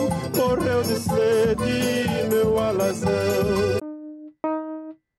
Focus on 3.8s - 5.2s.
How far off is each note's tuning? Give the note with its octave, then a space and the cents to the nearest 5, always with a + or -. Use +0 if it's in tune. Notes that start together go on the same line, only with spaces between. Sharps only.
D#4 -40
D#4 +15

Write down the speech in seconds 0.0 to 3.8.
morreu de sede, meu alazão.